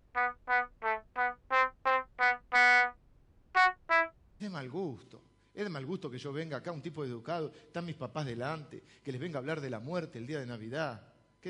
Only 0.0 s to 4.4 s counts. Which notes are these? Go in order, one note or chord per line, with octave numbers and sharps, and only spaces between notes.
B3
B3
A3
B3
C4
C4
B3
B3
F#4
E4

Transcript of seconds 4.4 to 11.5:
de mal gusto. Es de mal gusto que yo venga acá, un tipo educado, están mis papás delante, que les venga a hablar de la muerte el día de Navidad. Qué